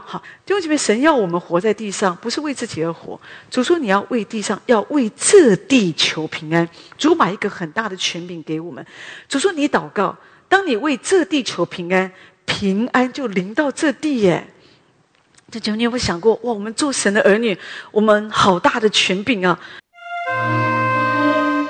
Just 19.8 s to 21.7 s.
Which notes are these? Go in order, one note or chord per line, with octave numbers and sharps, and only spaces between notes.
F5
A#2 D#4 C5
D4 D#5